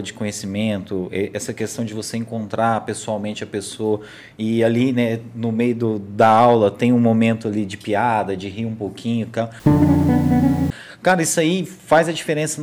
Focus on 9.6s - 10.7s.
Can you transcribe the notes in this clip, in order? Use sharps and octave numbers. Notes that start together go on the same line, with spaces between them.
F2 D3 D4
D4
C#4
B3
B3
C#4